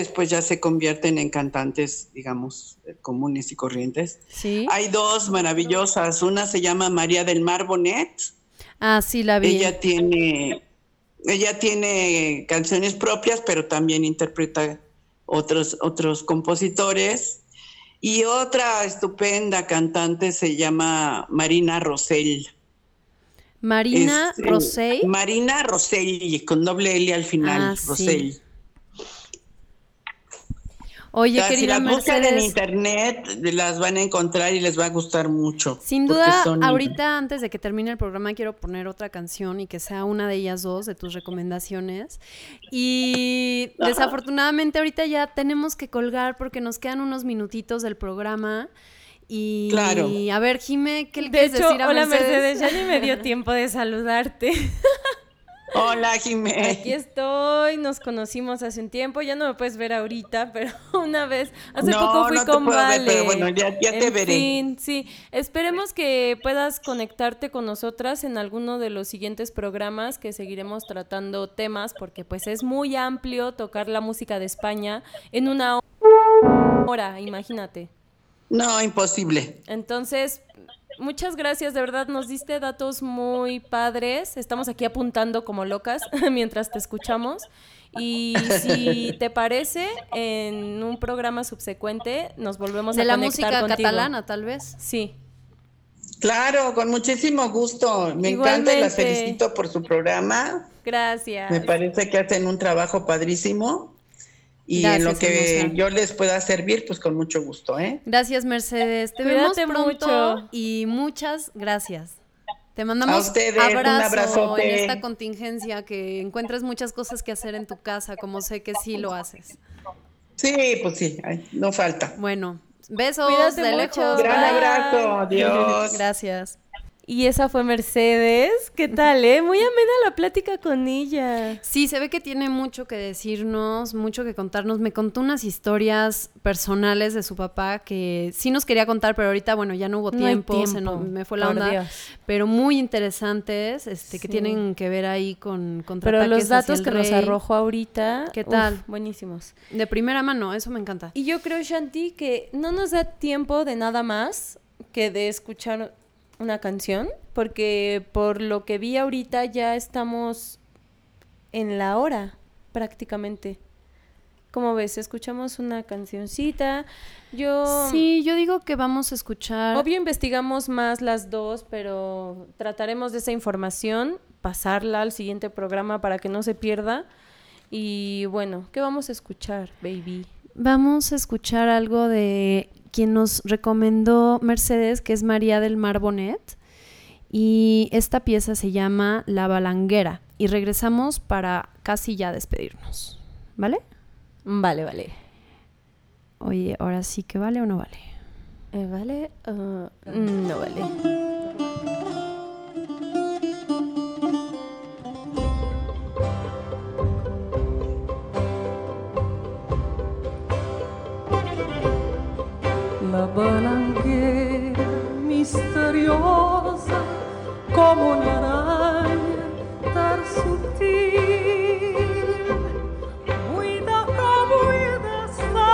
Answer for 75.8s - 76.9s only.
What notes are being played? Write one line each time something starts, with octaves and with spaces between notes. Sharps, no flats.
A4
A1 E2 C#3 G#3 A#3 B3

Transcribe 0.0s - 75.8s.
después ya se convierten en cantantes, digamos, eh, comunes y corrientes. Sí. Hay dos maravillosas. Una se llama María del Mar Bonet. Ah, sí, la vi. Ella tiene, ella tiene canciones propias, pero también interpreta otros, otros compositores. Y otra estupenda cantante se llama Marina Rosell. Marina Es, eh, Rosell. Marina Rosell, con doble L al final, Ah, sí. Oye, O sea, si querida las buscan en internet, las van a encontrar y les va a gustar mucho. sin duda, son- ahorita antes de que termine el programa quiero poner otra canción y que sea una de ellas dos de tus recomendaciones. Y Ajá. desafortunadamente ahorita ya tenemos que colgar porque nos quedan unos minutitos del programa. Y Claro. a ver, Jime, ¿qué le De quieres hecho, decir a hola Mercedes? Mercedes, ya ni me dio tiempo de saludarte. Hola, Jimé. Aquí estoy, nos conocimos hace un tiempo, ya no me puedes ver ahorita, pero una vez, hace No, poco fui no te con puedo ver, Vale. pero bueno, ya- ya te En veré. fin, sí, esperemos que puedas conectarte con nosotras en alguno de los siguientes programas que seguiremos tratando temas, porque pues es muy amplio tocar la música de España en una